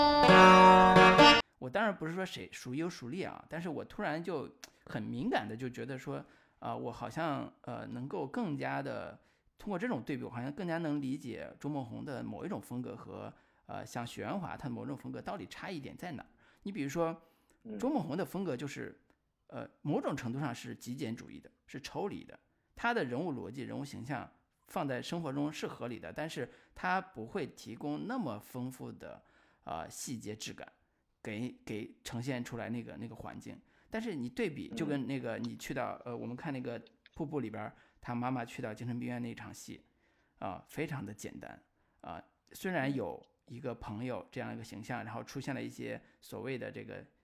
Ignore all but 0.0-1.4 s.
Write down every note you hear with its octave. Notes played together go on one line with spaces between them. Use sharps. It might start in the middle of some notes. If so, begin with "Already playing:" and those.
Already playing: D4
B3
F#3 A#3
F#3 A#3
A#3 D4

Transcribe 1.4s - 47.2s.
我当然不是说谁孰优孰劣啊，但是我突然就很敏感的就觉得说，啊，我好像呃能够更加的通过这种对比，我好像更加能理解周梦红的某一种风格和呃像许鞍华他某种风格到底差异点在哪。你比如说，周梦红的风格就是呃某种程度上是极简主义的，是抽离的。他的人物逻辑、人物形象放在生活中是合理的，但是他不会提供那么丰富的啊细节质感，给给呈现出来那个那个环境。但是你对比，就跟那个你去到呃，我们看那个瀑布里边，他妈妈去到精神病院那场戏，啊，非常的简单啊。虽然有一个朋友这样一个形象，然后出现了一些所谓的这个